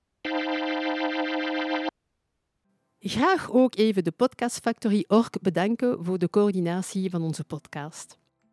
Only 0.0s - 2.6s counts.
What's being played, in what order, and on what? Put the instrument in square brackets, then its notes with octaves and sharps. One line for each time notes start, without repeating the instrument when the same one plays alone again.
[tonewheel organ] D#4 C5 F5 G5 A5 B5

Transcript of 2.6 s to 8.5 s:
Graag ook even de Podcast Factory Org bedanken voor de coördinatie van onze podcast.